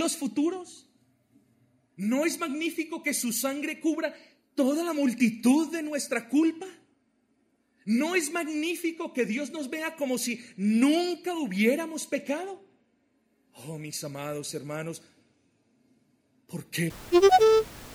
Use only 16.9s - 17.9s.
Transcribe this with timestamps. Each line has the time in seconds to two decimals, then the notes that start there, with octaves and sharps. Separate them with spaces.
17.12 F4
17.21 G4
17.31 F#5
17.40 A4